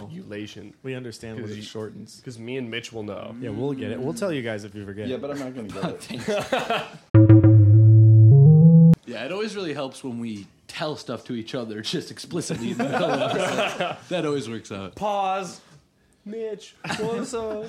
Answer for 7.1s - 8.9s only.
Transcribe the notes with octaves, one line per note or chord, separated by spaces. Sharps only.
A2
A2
A2
G#2
A2
C#3
D#3
E3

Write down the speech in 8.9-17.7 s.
Yeah, it always really helps when we tell stuff to each other just explicitly in the middle of episodes. That always works out. Pause. Mitch, what's up?